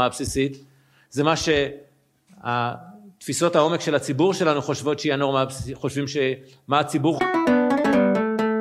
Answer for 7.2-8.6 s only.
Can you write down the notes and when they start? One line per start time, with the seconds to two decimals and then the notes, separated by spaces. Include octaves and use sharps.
7.21 F#4
7.34 E4
7.47 B3 D4
7.70 C#4
7.77 D4
7.84 A3 C#4
7.93 G3 B3
8.15 A3
8.39 A3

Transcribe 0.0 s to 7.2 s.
הבסיסית, זה מה שתפיסות העומק של הציבור שלנו חושבות שהיא הנורמה חושבים שמה הציבור